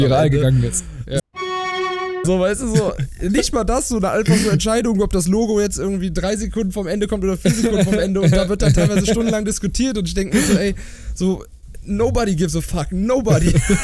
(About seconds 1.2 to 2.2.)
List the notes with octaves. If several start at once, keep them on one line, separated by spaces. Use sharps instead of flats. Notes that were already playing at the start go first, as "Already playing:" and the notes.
F#4 C#6